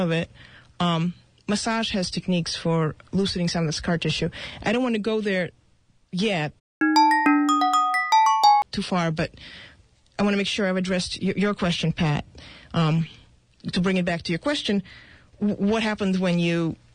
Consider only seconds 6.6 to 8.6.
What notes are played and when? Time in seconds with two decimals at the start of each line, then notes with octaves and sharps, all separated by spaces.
6.81 D#4
6.96 A5
7.11 A#6
7.26 D4
7.49 D#6
7.61 F#5
7.74 D#6
7.94 B6
8.12 A5
8.26 C#6
8.44 G#5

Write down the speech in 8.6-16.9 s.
too far, but I want to make sure I've addressed your, your question, Pat. Um, to bring it back to your question, what happened when you